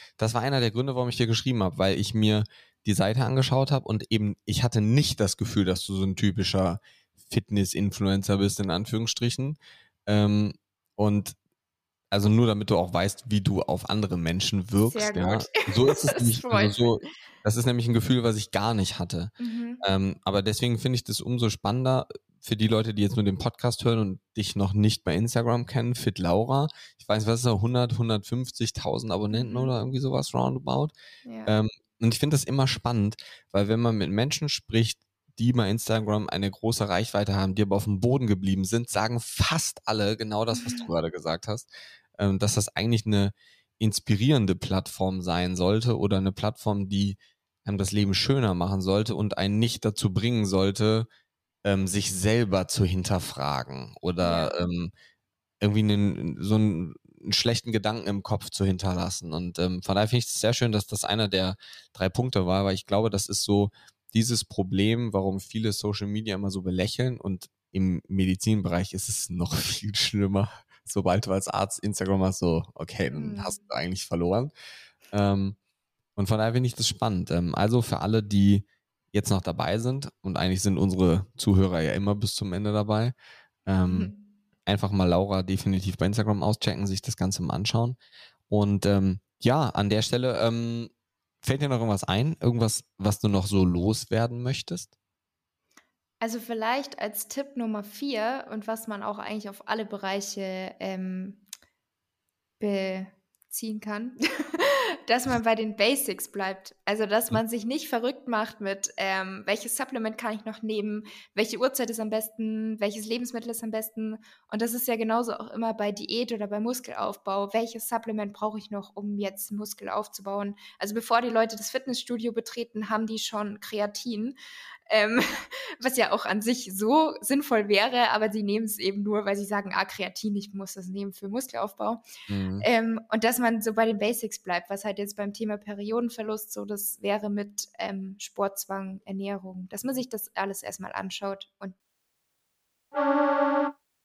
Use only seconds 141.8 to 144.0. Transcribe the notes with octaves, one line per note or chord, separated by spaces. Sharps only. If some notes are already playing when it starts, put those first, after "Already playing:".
C#4 D4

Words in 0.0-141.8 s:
Das war einer der Gründe, warum ich dir geschrieben habe, weil ich mir die Seite angeschaut habe und eben ich hatte nicht das Gefühl, dass du so ein typischer Fitness-Influencer bist, in Anführungsstrichen. Ähm, und also nur damit du auch weißt, wie du auf andere Menschen wirkst. Ja. So ist es nicht. Also so, das ist nämlich ein Gefühl, was ich gar nicht hatte. Mhm. Ähm, aber deswegen finde ich das umso spannender, für die Leute, die jetzt nur den Podcast hören und dich noch nicht bei Instagram kennen, Fit Laura. Ich weiß, was ist da, 100, 150.000 Abonnenten mhm. oder irgendwie sowas roundabout. Ja. Ähm, und ich finde das immer spannend, weil wenn man mit Menschen spricht, die bei Instagram eine große Reichweite haben, die aber auf dem Boden geblieben sind, sagen fast alle genau das, was du gerade gesagt hast, ähm, dass das eigentlich eine inspirierende Plattform sein sollte oder eine Plattform, die einem das Leben schöner machen sollte und einen nicht dazu bringen sollte, ähm, sich selber zu hinterfragen oder ja. ähm, irgendwie einen, so einen, einen, schlechten Gedanken im Kopf zu hinterlassen. Und ähm, von daher finde ich es sehr schön, dass das einer der drei Punkte war, weil ich glaube, das ist so dieses Problem, warum viele Social Media immer so belächeln und im Medizinbereich ist es noch viel schlimmer. Sobald du als Arzt Instagram hast, so, okay, dann mhm. hast du eigentlich verloren. Ähm, und von daher finde ich das spannend. Ähm, also für alle, die jetzt noch dabei sind, und eigentlich sind unsere Zuhörer ja immer bis zum Ende dabei, ähm, mhm. einfach mal Laura definitiv bei Instagram auschecken, sich das Ganze mal anschauen. Und ähm, ja, an der Stelle ähm, fällt dir noch irgendwas ein? Irgendwas, was du noch so loswerden möchtest? Also vielleicht als Tipp Nummer vier und was man auch eigentlich auf alle Bereiche ähm, beziehen kann, dass man bei den Basics bleibt. Also, dass man sich nicht verrückt macht mit, ähm, welches Supplement kann ich noch nehmen, welche Uhrzeit ist am besten, welches Lebensmittel ist am besten. Und das ist ja genauso auch immer bei Diät oder bei Muskelaufbau. Welches Supplement brauche ich noch, um jetzt Muskel aufzubauen? Also, bevor die Leute das Fitnessstudio betreten, haben die schon Kreatin ähm, was ja auch an sich so sinnvoll wäre, aber sie nehmen es eben nur, weil sie sagen, ah, Kreatin, ich muss das nehmen für Muskelaufbau. Mhm. Ähm, und dass man so bei den Basics bleibt, was halt jetzt beim Thema Periodenverlust so das wäre mit ähm, Sportzwang, Ernährung, dass man sich das alles erstmal anschaut und